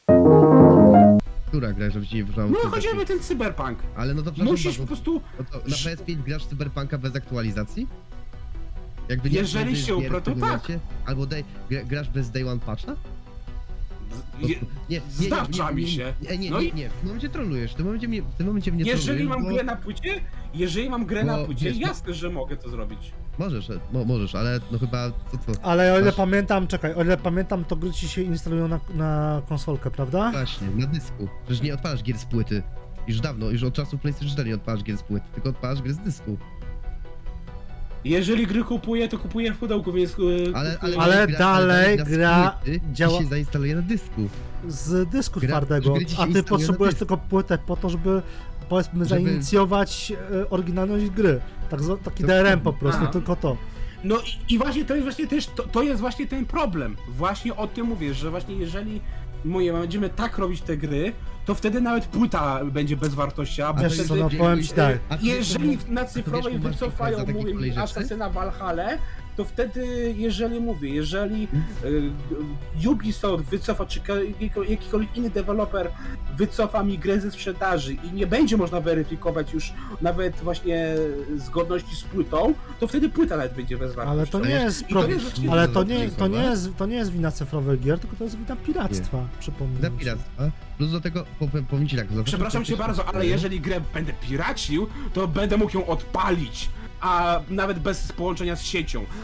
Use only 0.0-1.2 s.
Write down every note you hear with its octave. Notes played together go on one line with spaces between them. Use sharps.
F2 D#5
D#3
G#4
D#3
C4
F2 D#4
C4
G#2 D#4
C5
G#2 F5
D#5